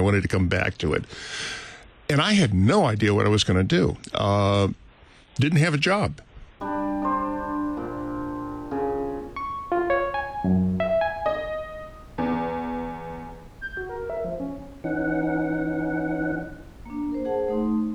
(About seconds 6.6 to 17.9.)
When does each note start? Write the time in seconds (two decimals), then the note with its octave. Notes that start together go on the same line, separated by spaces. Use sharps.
6.61 G3 D4
7.02 D4 C5
7.77 A#2
8.71 C#3
9.36 C#6
9.72 F4
9.90 C#5
10.14 G#5
10.44 F#2
10.80 E5
11.01 G#5
11.26 D#5
12.18 E2
13.61 G6
13.77 F#4
13.89 A#4
14.10 E5
14.25 F3
14.40 C#4
14.84 E3 C#4 D#4 F#5
16.86 A#3 D4
17.12 A#4 C5
17.25 G#4 C5 F#5 A5
17.48 A3 D#4 C6